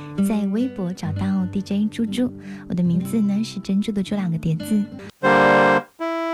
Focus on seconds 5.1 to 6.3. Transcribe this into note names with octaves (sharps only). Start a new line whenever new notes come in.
D3 G3 A#3 C5
E4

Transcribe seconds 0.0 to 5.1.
在微博找到 DJ 猪猪，我的名字呢是珍珠的这两个叠字。